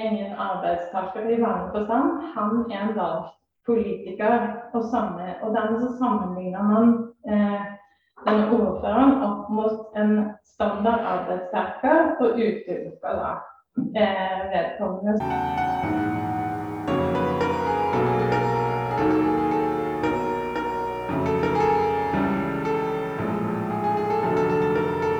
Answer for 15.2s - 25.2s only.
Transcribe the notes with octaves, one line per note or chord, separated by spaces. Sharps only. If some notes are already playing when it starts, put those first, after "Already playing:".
Already playing: E2 C#3 F#3 A3 G5 A5
F#5
F#5
A#1 G#2 E3
F2 C#3 F#3 A#3 C#5
B4
A#4
G#4
B1 B2 F#3 A#3 A4
G#4
G#4
A#4
G#4
D#2 D#3 F#3 A#3 A4
A4
G#4
G#4
A4
B1 B2 F#3 A#4
A#4
F2 C#3 F#3 A3
A4
A#4
G#4
A4
C#2 C#3 E3 G3
A4
A#1 A2 F3 G#3
G#4
G#4
G#4
A4
F1 F2 D3 F#3 A3 A4
A4
A4
A4
A#4
A4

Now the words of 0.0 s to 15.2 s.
ingen arbeidstaker i vanlig forstand. Han er en valgt politiker. Og, samme, og dermed så sammenligner man eh, denne ordføreren opp mot en standard arbeidstaker og utelukka da eh, vedkommende